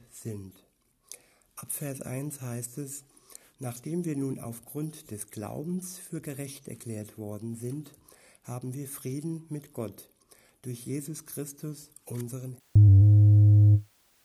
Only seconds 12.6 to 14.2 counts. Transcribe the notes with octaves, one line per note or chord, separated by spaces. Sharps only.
G#2
G2
G#2